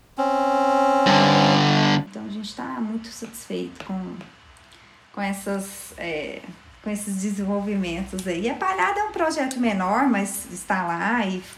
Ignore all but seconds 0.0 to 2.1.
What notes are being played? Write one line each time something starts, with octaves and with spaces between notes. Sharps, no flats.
C4 C#4
G2 D3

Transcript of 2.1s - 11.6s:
Então, a gente está muito satisfeito com, com essas... É, com esses desenvolvimentos aí. E a Palhada é um projeto menor, mas está lá e